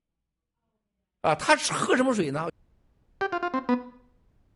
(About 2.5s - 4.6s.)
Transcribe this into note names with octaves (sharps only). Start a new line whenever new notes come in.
G4
F4
F4
C4
B3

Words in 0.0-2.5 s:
啊，他喝什么水呢？